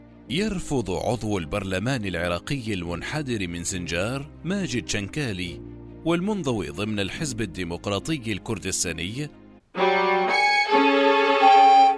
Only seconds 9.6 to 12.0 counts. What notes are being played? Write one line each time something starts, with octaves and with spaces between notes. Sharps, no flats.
F#3 G3
G#5 C#7
C#4 G#4 A4
G5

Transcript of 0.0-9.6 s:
يرفض عضو البرلمان العراقي المنحدر من سنجار ماجد شنكالي والمنضوي ضمن الحزب الديمقراطي الكردستاني